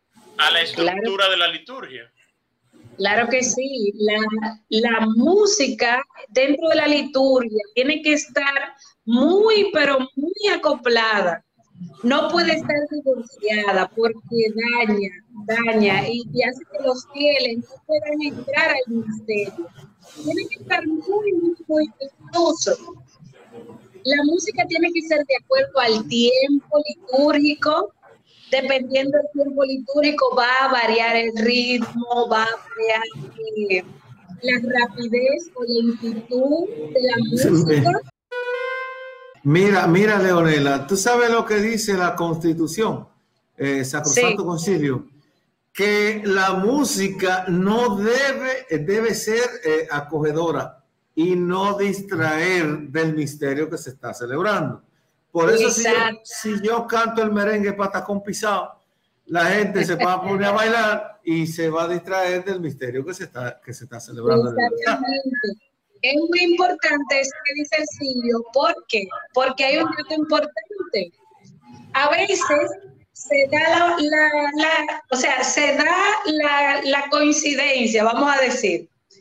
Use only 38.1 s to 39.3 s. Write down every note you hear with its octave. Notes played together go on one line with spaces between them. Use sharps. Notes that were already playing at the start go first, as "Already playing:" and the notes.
B4
B4
C5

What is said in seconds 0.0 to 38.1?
a la estructura de la liturgia. Claro que sí, la, la, música dentro de la liturgia tiene que estar muy, pero muy acoplada. No puede estar divorciada porque daña, daña y, hace que los fieles no puedan entrar al ministerio. Tiene que estar muy, muy, muy incluso. La música tiene que ser de acuerdo al tiempo litúrgico, dependiendo del tiempo litúrgico, va a variar el ritmo, va a variar eh, la rapidez o lentitud de la música.